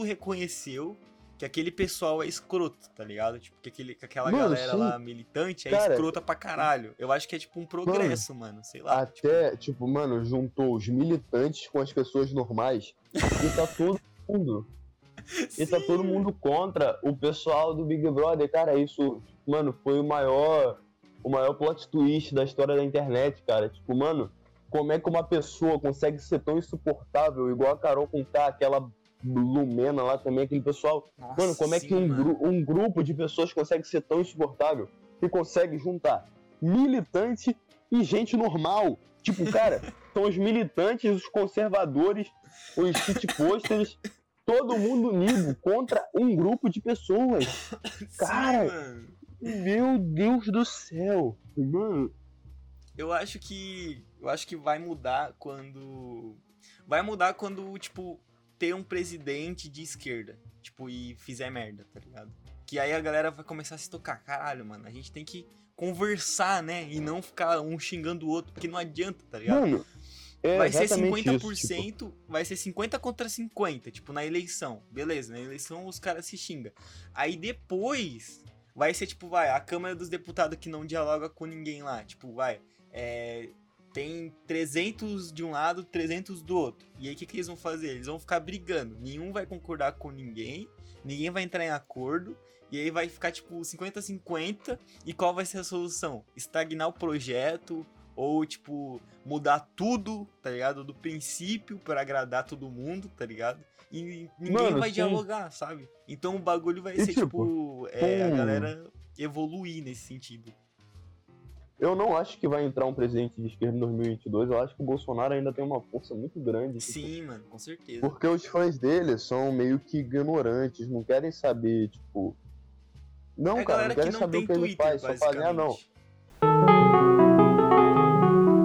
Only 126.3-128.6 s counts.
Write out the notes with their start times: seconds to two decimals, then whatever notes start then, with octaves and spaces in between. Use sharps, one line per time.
126.42 D#3 A4
126.62 F#3
126.68 G#4
126.80 C3
126.94 F#4
127.01 C3
127.19 F#3 E4
127.38 C3 G#4
127.58 C3 A4
127.71 F#4
127.77 C3 G#4
127.96 D#3 G#4
128.15 F#3
128.22 F#4
128.35 F#3
128.47 E4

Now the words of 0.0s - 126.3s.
reconheceu que aquele pessoal é escroto, tá ligado? Tipo, que, aquele, que aquela Mano, galera sim. lá militante é Cara, escrota pra caralho. Eu acho que é tipo um progresso, mano, sei lá. tipo, Até, tipo, mano, juntou os militantes com as pessoas normais e tá todo mundo E tá todo mundo contra o pessoal do Big Brother. Cara, isso, mano, foi o maior, o maior plot twist da história da internet, cara. Tipo, mano, como é que uma pessoa consegue ser tão insuportável, igual a Carol com K, aquela Lumena lá também, aquele pessoal. Nossa, mano, como é sim, que um, gru- um grupo de pessoas consegue ser tão insuportável que consegue juntar militante e gente normal? Tipo, cara, são os militantes, os conservadores, os shitposters, todo mundo unido contra um grupo de pessoas. Cara, Sim. Meu Deus do céu. Mano, Eu acho que. Eu acho que vai mudar quando. Vai mudar quando, tipo, ter um presidente de esquerda. Tipo, e fizer merda, tá ligado? Que aí a galera vai começar a se tocar. Caralho, mano, a gente tem que conversar, né? E não ficar um xingando o outro, porque não adianta, tá ligado? mano. É vai ser exatamente 50%, isso, tipo, vai ser 50 contra 50, tipo, na eleição. Beleza, na eleição os caras se xingam. Aí depois vai ser, tipo, vai, a Câmara dos Deputados que não dialoga com ninguém lá. Tipo, vai, é, tem 300 de um lado, 300 do outro. E aí o que, que eles vão fazer? Eles vão ficar brigando. Nenhum vai concordar com ninguém, ninguém vai entrar em acordo. E aí vai ficar, tipo, 50-50. E qual vai ser a solução? Estagnar o projeto ou, tipo, mudar tudo, tá ligado? Do princípio pra agradar todo mundo, tá ligado? E ninguém Mano, vai sim. dialogar, sabe? Então o bagulho vai E, ser, tipo, tipo, é, a com- galera evoluir nesse sentido. Eu não acho que vai entrar um presidente de esquerda em 2022. Eu acho que o Bolsonaro ainda tem uma força muito grande. tipo, Sim, mano, com certeza. Porque os fãs dele são meio que ignorantes, não querem saber, tipo. Não, é cara, não que querem não saber o que ele Twitter, faz, só fazem, ah, não.